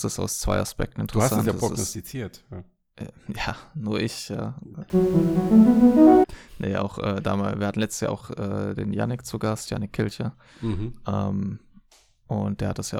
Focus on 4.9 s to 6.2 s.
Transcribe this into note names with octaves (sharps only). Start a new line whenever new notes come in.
F#3
E3
F#3
A3
B3
B3
D#4
F#4